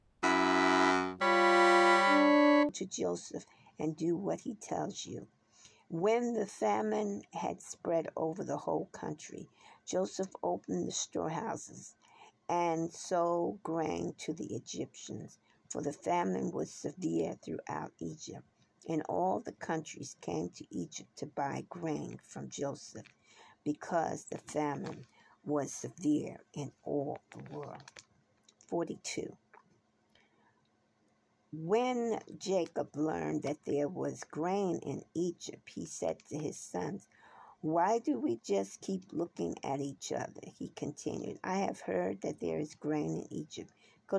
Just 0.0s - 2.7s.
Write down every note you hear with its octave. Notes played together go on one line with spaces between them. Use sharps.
F#2 E4 B5
G3 F4 C#5 B5
D4